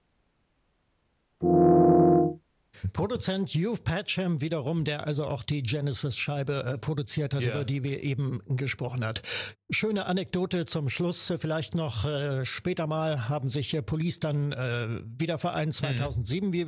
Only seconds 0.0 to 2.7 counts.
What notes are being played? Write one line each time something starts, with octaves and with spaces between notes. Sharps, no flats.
F2 D#3 E3 F4